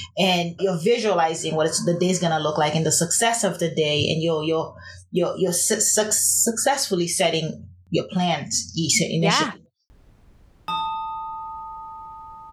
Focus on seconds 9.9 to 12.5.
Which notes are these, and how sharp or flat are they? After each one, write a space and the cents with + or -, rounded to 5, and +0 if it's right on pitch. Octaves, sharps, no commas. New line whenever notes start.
A5 +15 D#6 +0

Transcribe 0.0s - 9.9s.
and you're visualizing what the day's going to look like and the success of the day. And you're, you're, you're, you're su- successfully setting your plans initially. Yeah.